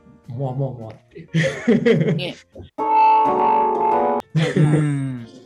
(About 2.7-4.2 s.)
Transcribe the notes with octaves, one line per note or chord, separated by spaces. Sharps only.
D#4 A4 C#5
D3 F#3 G#3 A#3
G#3
F3
A#2 B3 F#5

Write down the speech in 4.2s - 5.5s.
うん。